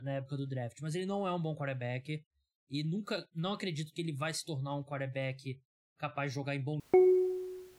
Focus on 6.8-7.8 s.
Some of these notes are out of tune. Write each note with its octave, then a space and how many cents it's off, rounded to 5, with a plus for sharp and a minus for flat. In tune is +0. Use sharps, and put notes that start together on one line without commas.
F#4 -10